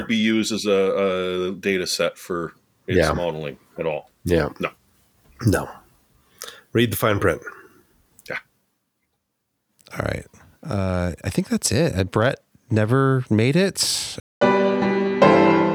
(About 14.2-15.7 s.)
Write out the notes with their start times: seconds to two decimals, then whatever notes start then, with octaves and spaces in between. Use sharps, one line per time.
14.41 B2 G3 B4 D5
14.82 B2 G3
15.22 G2 E3 G3 A4 C5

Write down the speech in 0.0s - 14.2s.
won't be used as a, a data set for its Yeah. modeling at all. yeah. No. No. Read the fine print. Yeah. All right, uh, I think that's it. Uh, Brett never made it.